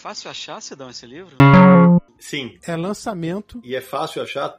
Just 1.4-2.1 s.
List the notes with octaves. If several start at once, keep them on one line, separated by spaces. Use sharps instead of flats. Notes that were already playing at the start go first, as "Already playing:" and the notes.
Already playing: C#3
F#3
F3